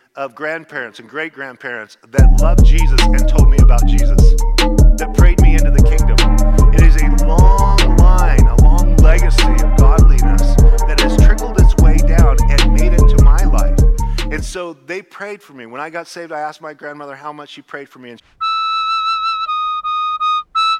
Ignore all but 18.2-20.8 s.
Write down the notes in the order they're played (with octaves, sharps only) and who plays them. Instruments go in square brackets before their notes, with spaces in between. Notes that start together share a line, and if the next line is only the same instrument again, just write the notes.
[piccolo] E6
D#6
D#6
D#6
E6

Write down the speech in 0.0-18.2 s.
of grandparents and great grandparents that loved Jesus and told me about Jesus, that prayed me into the kingdom. It is a long line, a long legacy of godliness so they prayed for me. When I got saved, I asked my grandmother how much she prayed for me, and